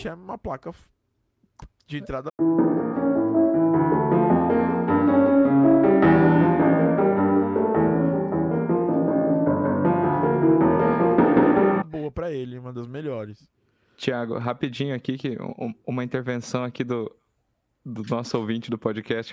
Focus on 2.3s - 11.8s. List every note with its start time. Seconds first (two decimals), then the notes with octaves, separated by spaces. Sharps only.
2.39 E3
2.59 A#1
2.77 A#3
2.96 C#4
3.15 A2
3.34 E4
3.54 E3
3.74 D2
3.92 A3
4.11 F3
4.30 F2
4.50 A#3
4.69 A#3
4.88 G2
5.07 C#4
5.26 C#4
5.45 C#3
5.64 E4
5.83 G3
6.02 E2
6.22 D4
6.41 F3
6.59 A1
6.79 A#3
6.98 G3
7.17 G2
7.36 A#3
7.56 A3
7.75 E2
7.94 C#4
8.13 G3
8.32 E2
8.51 A#3
8.69 F3
8.89 A1
9.08 A1
9.27 D3
9.46 G1
9.65 G1
9.85 F3
10.03 D2
10.23 A#3
10.42 E3
10.61 E1
10.79 A#3
11.00 F3
11.18 A#1
11.37 A#1
11.56 G3